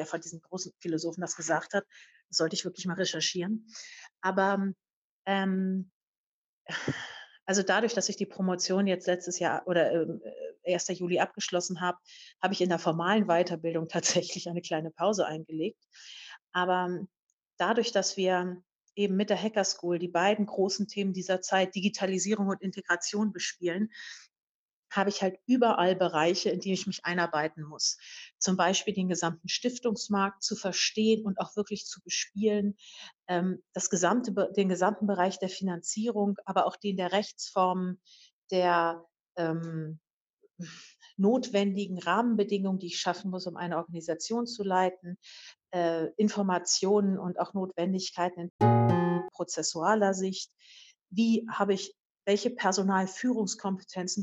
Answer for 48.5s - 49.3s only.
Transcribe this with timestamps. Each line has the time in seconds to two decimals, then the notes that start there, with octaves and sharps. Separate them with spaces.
48.61 A#2 F#4 G#4
48.89 F3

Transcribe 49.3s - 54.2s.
prozessualer Sicht. Wie habe ich, welche Personalführungskompetenzen